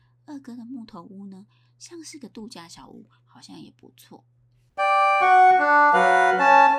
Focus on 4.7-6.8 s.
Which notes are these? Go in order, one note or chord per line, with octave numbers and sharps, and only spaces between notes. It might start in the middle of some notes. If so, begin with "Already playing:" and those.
D5 G5
F#4 F#5 C#6
D4
F#3 B4 F5
C#4 A5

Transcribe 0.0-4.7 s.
二哥的木头屋呢，像是个度假小屋，好像也不错。